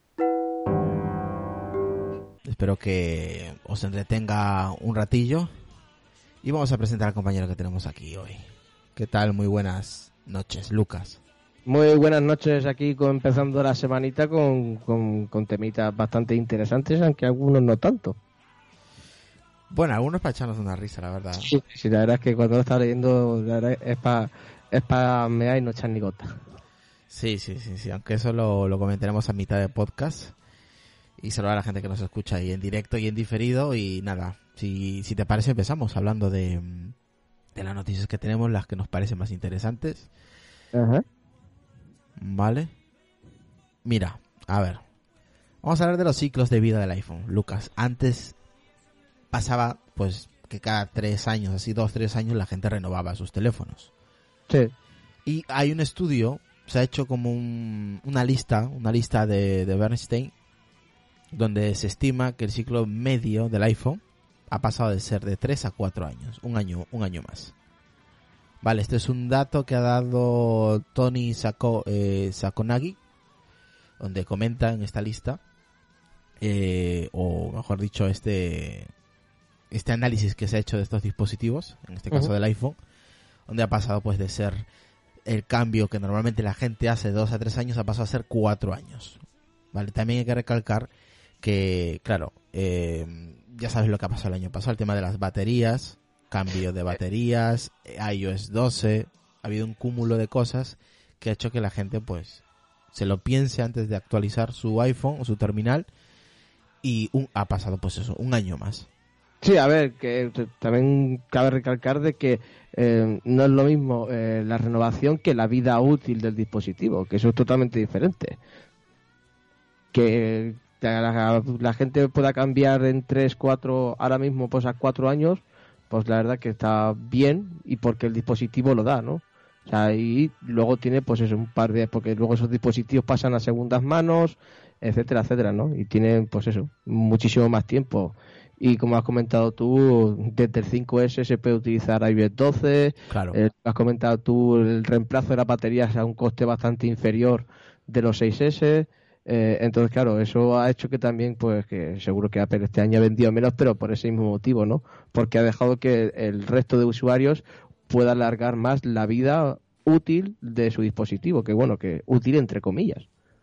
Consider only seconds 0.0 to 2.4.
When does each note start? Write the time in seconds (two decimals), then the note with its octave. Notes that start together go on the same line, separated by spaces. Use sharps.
0.18 E4 B4 F#5
0.66 G#1 E2 G2
1.74 G4